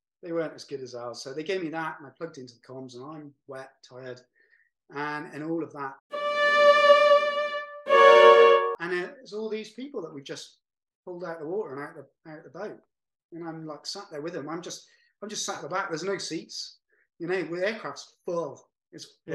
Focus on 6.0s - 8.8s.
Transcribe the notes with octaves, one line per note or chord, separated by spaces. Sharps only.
D5
F#4 A#4 C#5 D5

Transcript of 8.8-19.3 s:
And it's all these people that we just pulled out of the water and out the, out the boat. And I'm like sat there with them. I'm just, I'm just sat at the back. There's no seats. You know, with aircraft's full. It's full.